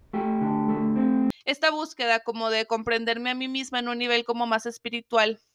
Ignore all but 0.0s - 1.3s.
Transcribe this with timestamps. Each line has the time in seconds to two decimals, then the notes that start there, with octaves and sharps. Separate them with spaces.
0.13 A3 G4
0.41 D3
0.69 A3
0.96 C4